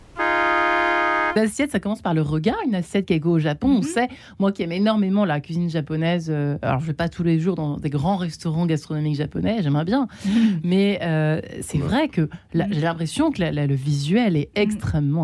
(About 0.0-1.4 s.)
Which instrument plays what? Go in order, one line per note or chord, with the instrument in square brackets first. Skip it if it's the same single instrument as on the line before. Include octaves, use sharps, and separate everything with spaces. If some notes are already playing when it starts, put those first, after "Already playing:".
[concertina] D#4 G#4 [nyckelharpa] F4